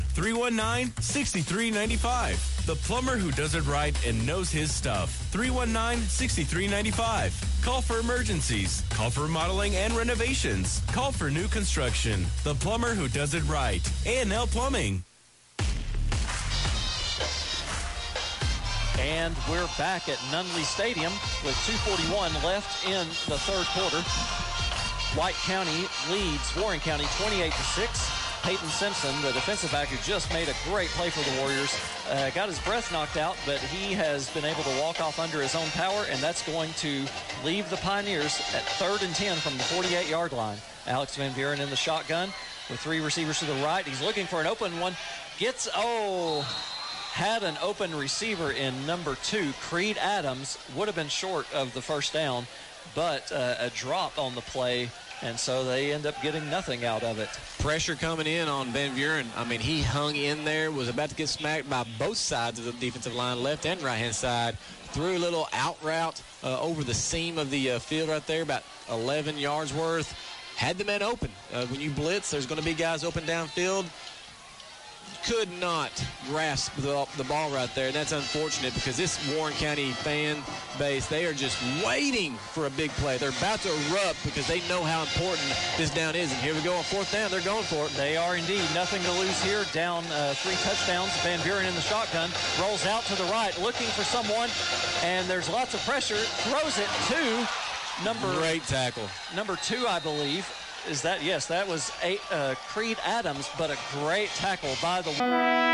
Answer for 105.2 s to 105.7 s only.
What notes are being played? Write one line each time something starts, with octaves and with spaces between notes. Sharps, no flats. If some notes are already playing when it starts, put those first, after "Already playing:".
Already playing: B3
E4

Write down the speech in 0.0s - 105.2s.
319-6395. The plumber who does it right and knows his stuff. 319-6395. Call for emergencies. Call for remodeling and renovations. Call for new construction. The plumber who does it right. A&L Plumbing. And we're back at Nunley Stadium with 241 left in the third quarter. White County leads Warren County 28 to 6. Peyton Simpson, the defensive back who just made a great play for the Warriors, uh, got his breath knocked out, but he has been able to walk off under his own power, and that's going to leave the Pioneers at third and 10 from the 48 yard line. Alex Van Buren in the shotgun with three receivers to the right. He's looking for an open one. Gets, oh, had an open receiver in number two. Creed Adams would have been short of the first down, but uh, a drop on the play and so they end up getting nothing out of it. Pressure coming in on Van Buren. I mean, he hung in there, was about to get smacked by both sides of the defensive line, left and right hand side. Threw a little out route uh, over the seam of the uh, field right there, about 11 yards worth. Had the men open. Uh, when you blitz, there's going to be guys open downfield could not grasp the, the, ball right there. And that's unfortunate because this Warren County fan base, they are just waiting for a big play. They're about to erupt because they know how important this down is. And here we go on fourth down. They're going for it. They are indeed. Nothing to lose here. Down uh, three touchdowns. Van Buren in the shotgun. Rolls out to the right, looking for someone. And there's lots of pressure. Throws it to number. Great tackle. Number two, I believe is that yes, that was a, uh, Creed Adams, but a great tackle by the